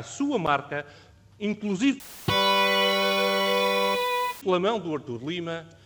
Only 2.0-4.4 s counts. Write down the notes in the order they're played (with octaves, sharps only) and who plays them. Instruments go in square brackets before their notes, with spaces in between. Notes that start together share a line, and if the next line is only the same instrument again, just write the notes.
[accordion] G3 C#6 [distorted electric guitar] B4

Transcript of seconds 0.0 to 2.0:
sua marca, inclusive